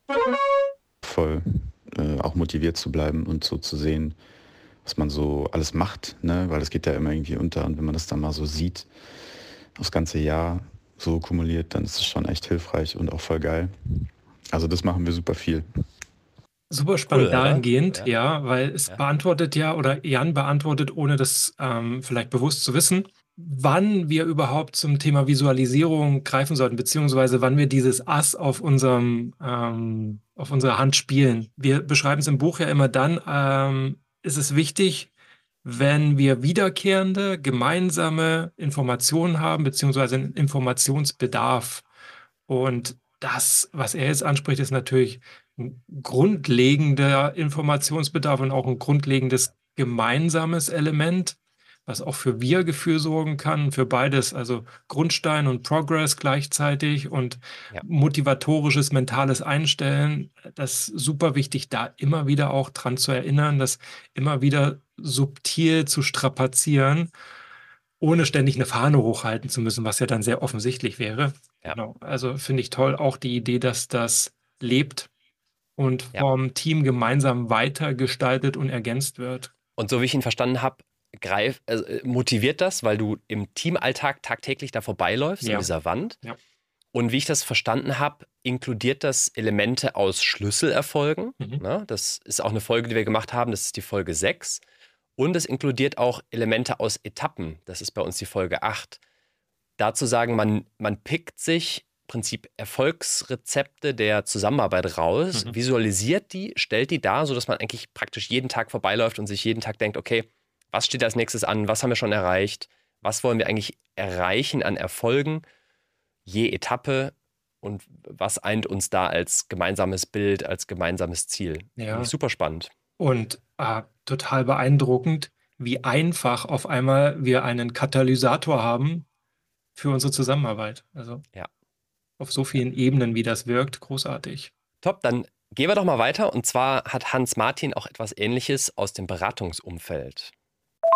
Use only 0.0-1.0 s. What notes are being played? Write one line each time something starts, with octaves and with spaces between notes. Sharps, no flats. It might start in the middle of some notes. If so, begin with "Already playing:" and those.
C#4
A#4
C5
B3
C#5